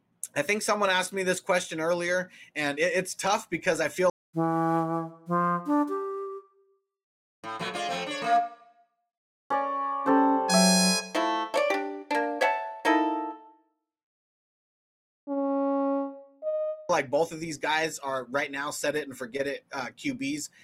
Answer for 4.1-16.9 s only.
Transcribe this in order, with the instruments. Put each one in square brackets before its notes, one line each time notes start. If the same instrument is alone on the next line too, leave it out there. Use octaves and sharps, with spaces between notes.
[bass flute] E3
F3
D4
G4
[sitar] A2
A#2 F#3 A3
G#3 F4 D5
F2 A3 C4
D4 C#5
A3 A#3
[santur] C#4 A#4 D5
[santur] G3 A4 C5 [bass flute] C#4
[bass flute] F#3 [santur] E5 G5 [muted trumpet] G#5
[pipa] F3 A3 E4
A3 C#5 D5
D4 G4
A#3 D4
C#5 E5 F#5 A5
A#3 D#4 E4 A4
[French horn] C#4
D#5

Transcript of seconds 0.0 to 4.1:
I think someone asked me this question earlier, and it, it's tough because I feel